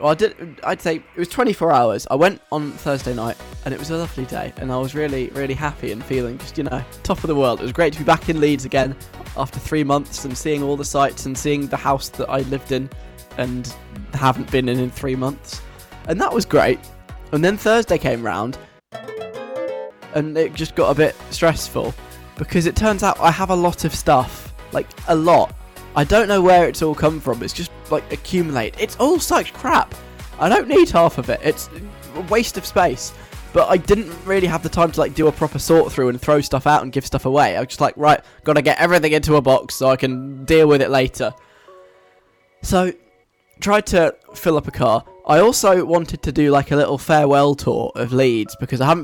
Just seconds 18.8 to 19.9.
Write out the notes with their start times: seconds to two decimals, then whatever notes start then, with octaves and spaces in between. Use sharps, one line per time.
18.92 A3 E5
19.04 C4 A4
19.17 F#2 E5
19.34 A#3 C4 G#4
19.56 D4 E4
19.68 G3 A4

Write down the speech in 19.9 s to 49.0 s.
and it just got a bit stressful because it turns out I have a lot of stuff, like a lot. I don't know where it's all come from. It's just like accumulate. It's all such crap. I don't need half of it. It's a waste of space. But I didn't really have the time to like do a proper sort through and throw stuff out and give stuff away. I was just like, right, gotta get everything into a box so I can deal with it later. So, tried to fill up a car. I also wanted to do like a little farewell tour of Leeds because I haven't